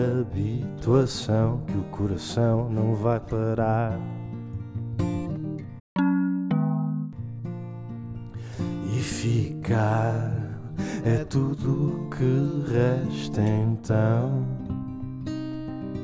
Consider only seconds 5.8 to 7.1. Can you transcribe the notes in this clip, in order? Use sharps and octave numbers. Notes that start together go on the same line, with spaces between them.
F#3 C#4
D#3 G#3 B3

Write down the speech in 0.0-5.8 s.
habituação que o coração não vai parar.